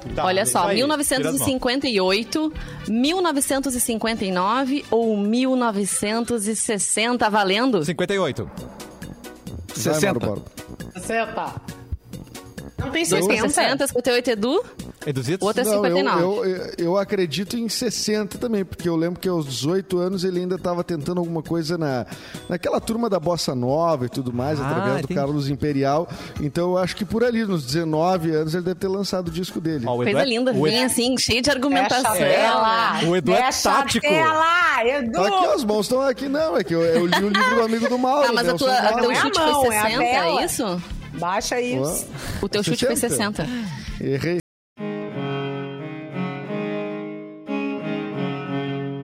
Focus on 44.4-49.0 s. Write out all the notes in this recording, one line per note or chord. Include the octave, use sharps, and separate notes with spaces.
D#3 G#3
C#3 F#3
D#3
C#3 F#3
D#3 G#3
G#3 C#4
D#3 G#3
C#3 F#3
C#3